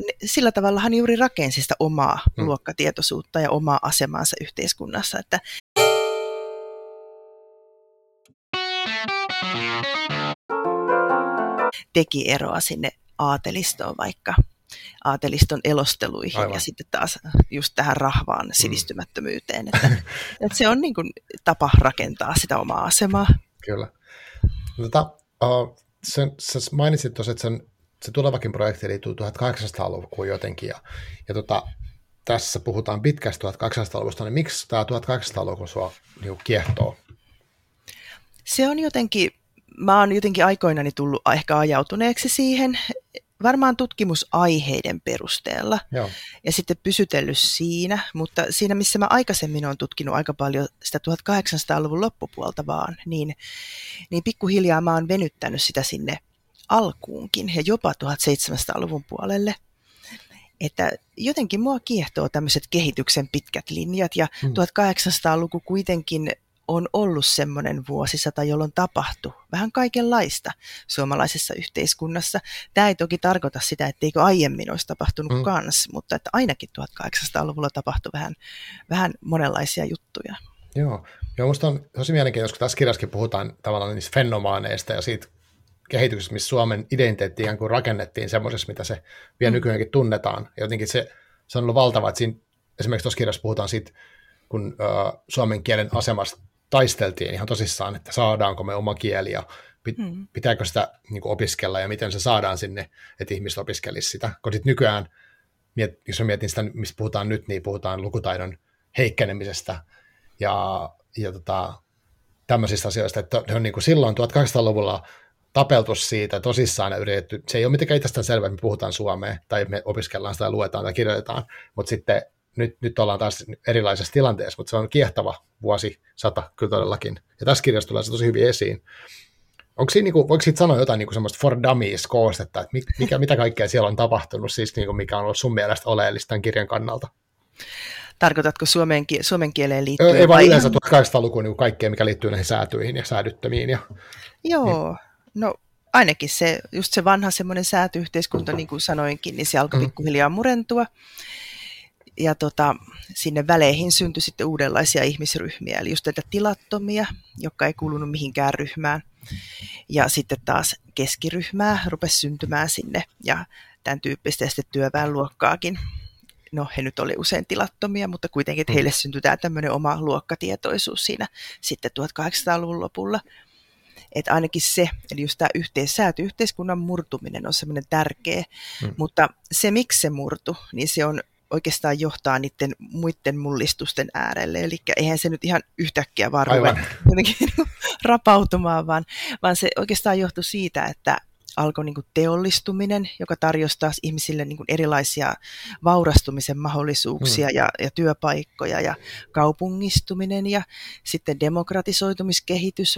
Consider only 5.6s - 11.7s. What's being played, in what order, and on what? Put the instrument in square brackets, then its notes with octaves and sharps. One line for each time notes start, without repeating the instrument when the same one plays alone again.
[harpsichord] G4 A4 D5 D#5 F5 G5
[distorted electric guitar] F#4
A3
G4
F#4
F#3
A#2
C#4
D#4
D2
[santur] C#4 A4 A#4
F3
B4 C5 D5 F5
C4 C#4 A#4
A3 F#5
A#4 B4 D5 E5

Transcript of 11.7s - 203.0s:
teki eroa sinne aatelistoon vaikka aateliston elosteluihin Aivan. ja sitten taas just tähän rahvaan mm. sivistymättömyyteen. Että, että se on niin kuin tapa rakentaa sitä omaa asemaa. Kyllä. Tota, uh, sen, sä mainitsit tuossa, että sen, se tulevakin projekti liittyy 1800-lukuun jotenkin, ja, ja tota, tässä puhutaan pitkästä 1800-luvusta, niin miksi tämä 1800-luku sua niin kiehtoo? Se on jotenkin, mä oon jotenkin aikoinani tullut ehkä ajautuneeksi siihen, varmaan tutkimusaiheiden perusteella Joo. ja sitten pysytellyt siinä, mutta siinä missä mä aikaisemmin olen tutkinut aika paljon sitä 1800-luvun loppupuolta vaan, niin, niin pikkuhiljaa mä oon venyttänyt sitä sinne alkuunkin ja jopa 1700-luvun puolelle. Että jotenkin mua kiehtoo tämmöiset kehityksen pitkät linjat ja hmm. 1800-luku kuitenkin on ollut semmoinen vuosisata, jolloin tapahtui vähän kaikenlaista suomalaisessa yhteiskunnassa. Tämä ei toki tarkoita sitä, etteikö aiemmin olisi tapahtunut mm. kans, mutta että ainakin 1800-luvulla tapahtui vähän, vähän monenlaisia juttuja. Joo, Joo minusta on tosi mielenkiintoista, kun tässä kirjassakin puhutaan tavallaan niistä fenomaaneista ja siitä kehityksestä, missä Suomen identiteetti ikään kuin rakennettiin semmoisessa, mitä se vielä mm. nykyäänkin tunnetaan. Ja jotenkin se, se on ollut valtava, että siinä, esimerkiksi tuossa kirjassa puhutaan siitä, kun ö, suomen kielen asemasta taisteltiin ihan tosissaan, että saadaanko me oma kieli ja hmm. pitääkö sitä niin kuin opiskella ja miten se saadaan sinne, että ihmiset opiskelisivat sitä. Kun sitten nykyään, jos mä mietin sitä, mistä puhutaan nyt, niin puhutaan lukutaidon heikkenemisestä ja, ja tota, tämmöisistä asioista, että ne on niin kuin silloin 1800-luvulla tapeltu siitä tosissaan ja yritetty, se ei ole mitenkään itsestään selvä, että me puhutaan suomea tai me opiskellaan sitä, luetaan tai kirjoitetaan, mutta sitten nyt, nyt ollaan taas erilaisessa tilanteessa, mutta se on kiehtova vuosi sata kyllä todellakin. Ja tässä kirjassa tulee se tosi hyvin esiin. Onko siinä, niin kuin, voiko siitä sanoa jotain niin kuin semmoista for dummies koostetta, että mikä, mitä kaikkea siellä on tapahtunut, siis niin kuin mikä on ollut sun mielestä oleellista tämän kirjan kannalta? Tarkoitatko suomen, suomen kieleen liittyen? Ei vaan yleensä 1800-lukuun niin kaikkea, mikä liittyy näihin säätyihin ja säädyttämiin. Ja, Joo, niin. no ainakin se, just se vanha semmoinen säätyyhteiskunta, niin kuin sanoinkin, niin se alkoi mm. pikkuhiljaa murentua ja tota, sinne väleihin syntyi sitten uudenlaisia ihmisryhmiä, eli just näitä tilattomia, jotka ei kuulunut mihinkään ryhmään. Ja sitten taas keskiryhmää rupesi syntymään sinne ja tämän tyyppistä sitten työväenluokkaakin. No he nyt oli usein tilattomia, mutta kuitenkin että heille syntyi tämä tämmöinen oma luokkatietoisuus siinä sitten 1800-luvun lopulla. Että ainakin se, eli just tämä yhteis, yhteiskunnan murtuminen on semmoinen tärkeä, hmm. mutta se miksi se murtu, niin se on oikeastaan johtaa niiden muiden mullistusten äärelle. Eli eihän se nyt ihan yhtäkkiä vaan rapautumaan, vaan, vaan se oikeastaan johtui siitä, että alkoi niin teollistuminen, joka tarjosi taas ihmisille niin erilaisia vaurastumisen mahdollisuuksia hmm. ja, ja työpaikkoja ja kaupungistuminen ja sitten demokratisoitumiskehitys.